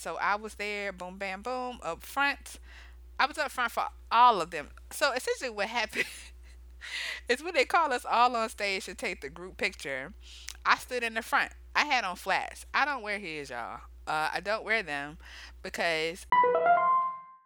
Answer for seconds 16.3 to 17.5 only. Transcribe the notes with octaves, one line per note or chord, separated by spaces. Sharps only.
B5
B4
E5
F5
C6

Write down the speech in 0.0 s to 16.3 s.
So I was there, boom, bam, boom, up front. I was up front for all of them. So essentially, what happened is when they call us all on stage to take the group picture, I stood in the front. I had on flats. I don't wear heels, y'all. Uh, I don't wear them because